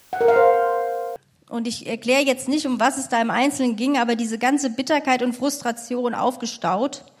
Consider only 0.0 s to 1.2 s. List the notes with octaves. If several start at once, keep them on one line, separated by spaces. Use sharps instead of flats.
F#5
A#4
F5
C5